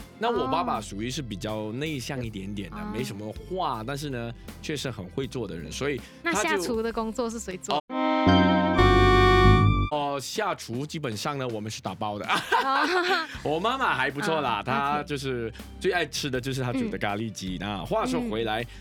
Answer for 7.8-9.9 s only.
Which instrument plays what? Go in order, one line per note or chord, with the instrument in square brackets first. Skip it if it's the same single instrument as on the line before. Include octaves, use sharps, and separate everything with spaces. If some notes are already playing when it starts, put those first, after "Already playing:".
[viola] C4 D#4
[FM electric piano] F#2 F4 G6
[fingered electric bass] G1 [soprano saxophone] F#4 [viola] D6
[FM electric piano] G#1